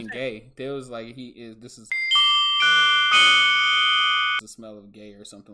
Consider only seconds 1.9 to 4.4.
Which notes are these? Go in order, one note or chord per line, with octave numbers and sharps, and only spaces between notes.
C7
D6 G7
F#6 D7
D#6 F#6 C#7 D#7 F#7 G7